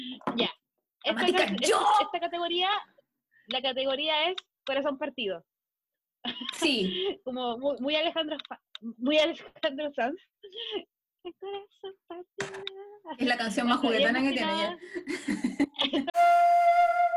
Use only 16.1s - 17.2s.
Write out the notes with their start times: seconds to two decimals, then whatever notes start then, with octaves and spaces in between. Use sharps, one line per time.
16.16 F5